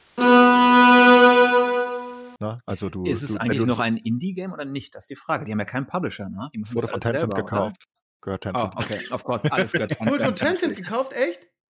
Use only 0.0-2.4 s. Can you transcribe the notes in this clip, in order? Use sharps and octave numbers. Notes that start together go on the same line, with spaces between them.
B3 B4